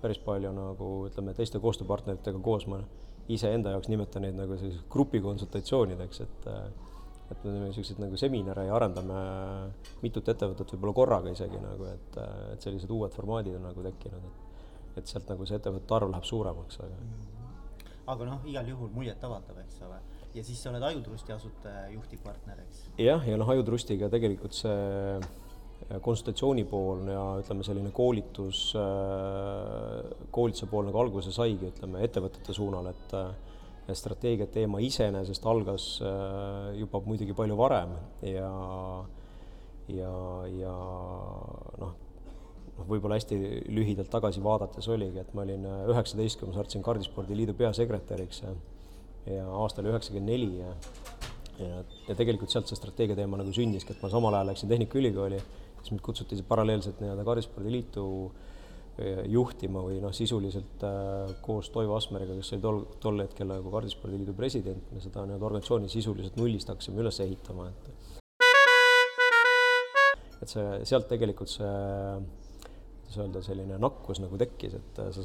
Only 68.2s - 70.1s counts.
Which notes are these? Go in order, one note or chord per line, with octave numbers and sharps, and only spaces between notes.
B4
C#5
B4
B4
A#4
B4
C#5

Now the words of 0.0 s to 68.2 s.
päris palju nagu ütleme, teiste koostööpartneritega koos ma iseenda jaoks nimetan neid nagu selliseks grupikonsultatsioonideks, et et me teeme niisuguseid nagu seminare ja arendame mitut ettevõtet võib-olla korraga isegi nagu, et, et sellised uued formaadid on nagu tekkinud, et et sealt nagu see ettevõtete arv läheb suuremaks, aga aga noh, igal juhul muljetavaldav, eks ole. ja siis sa oled Ajutrusti asutaja juhtivpartner, eks? jah, ja noh, Ajutrustiga tegelikult see konsultatsiooni pool ja ütleme, selline koolitus, koolituse pool nagu alguse saigi, ütleme, ettevõtete suunal, et strateegia teema iseenesest algas juba muidugi palju varem ja, ja, ja noh, noh, võib-olla hästi lühidalt tagasi vaadates oligi, et ma olin üheksateist, kui ma sattusin Kardispordi Liidu peasekretäriks ja, ja aasta oli üheksakümmend neli ja ja, ja tegelikult sealt see strateegia teema nagu sündiski, et ma samal ajal läksin Tehnikaülikooli, siis mind kutsuti paralleelselt nii-öelda Kardispordi Liitu juhtima või noh, sisuliselt äh, koos Toivo Asmeriga, kes oli tol, tol hetkel nagu Kardispordiliidu president, me seda nii-öelda organisatsiooni sisuliselt nullist hakkasime üles ehitama, et